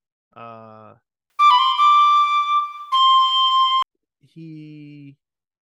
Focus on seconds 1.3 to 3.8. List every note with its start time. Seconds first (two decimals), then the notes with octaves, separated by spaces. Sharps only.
1.39 D6
1.50 B5
1.58 C6
1.77 D6
2.92 C6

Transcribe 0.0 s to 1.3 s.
uh,